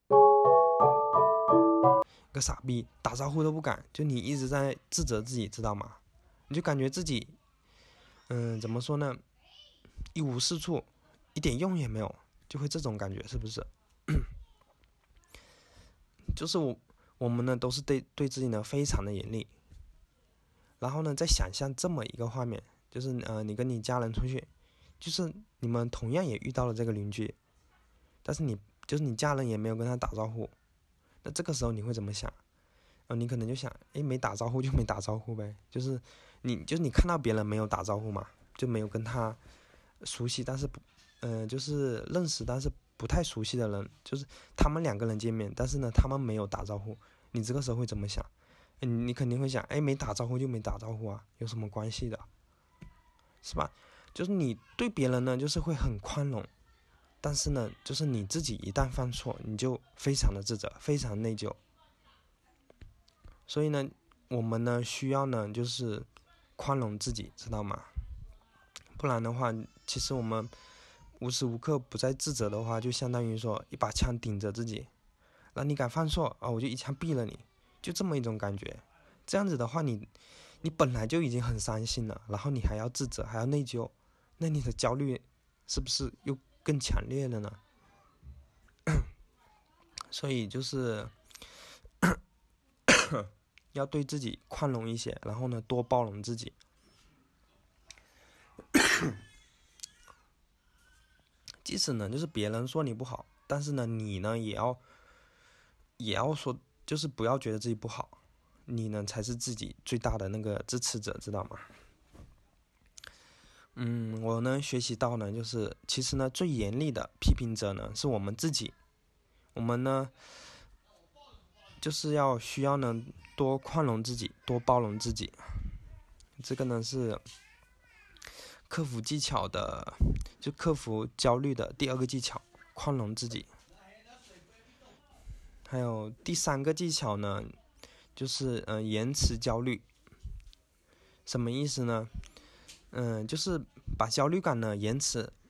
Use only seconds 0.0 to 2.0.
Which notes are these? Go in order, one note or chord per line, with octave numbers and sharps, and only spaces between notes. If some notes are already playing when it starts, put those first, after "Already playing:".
G#4 C#5 G#5 C#6
B4 E5 G#5 C#6
A4 D5 F#5 A5 D6
A4 E5 B5 D6
E4 A4 D5 A5 D6
C#5 F#5 B5 D6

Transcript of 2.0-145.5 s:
个傻逼，打招呼都不敢，就你一直在自责自己，知道吗？你就感觉自己，嗯，怎么说呢，一无是处，一点用也没有，就会这种感觉，是不是？就是我，我们呢都是对对自己呢非常的严厉。然后呢，再想象这么一个画面，就是呃，你跟你家人出去，就是你们同样也遇到了这个邻居，但是你就是你家人也没有跟他打招呼，那这个时候你会怎么想？呃，你可能就想，哎，没打招呼就没打招呼呗，就是你就是你看到别人没有打招呼嘛，就没有跟他熟悉，但是不，呃，就是认识但是不太熟悉的人，就是他们两个人见面，但是呢，他们没有打招呼，你这个时候会怎么想？你你肯定会想，哎，没打招呼就没打招呼啊，有什么关系的，是吧？就是你对别人呢，就是会很宽容，但是呢，就是你自己一旦犯错，你就非常的自责，非常内疚。所以呢，我们呢需要呢，就是宽容自己，知道吗？不然的话，其实我们无时无刻不在自责的话，就相当于说一把枪顶着自己，那你敢犯错啊，我就一枪毙了你。就这么一种感觉，这样子的话，你你本来就已经很伤心了，然后你还要自责，还要内疚，那你的焦虑是不是又更强烈了呢？所以就是要对自己宽容一些，然后呢，多包容自己。即使呢，就是别人说你不好，但是呢，你呢也要也要说。就是不要觉得自己不好，你呢才是自己最大的那个支持者，知道吗？嗯，我呢学习到呢，就是其实呢最严厉的批评者呢是我们自己，我们呢就是要需要呢多宽容自己，多包容自己，这个呢是克服技巧的，就克服焦虑的第二个技巧，宽容自己。还有第三个技巧呢，就是嗯延迟焦虑，什么意思呢？嗯，就是把焦虑感呢延迟。